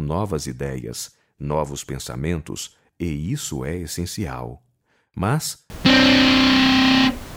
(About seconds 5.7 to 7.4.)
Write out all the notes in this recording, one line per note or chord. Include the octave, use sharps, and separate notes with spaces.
C4 D4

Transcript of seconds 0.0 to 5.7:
novas ideias, novos pensamentos, e isso é essencial. Mas,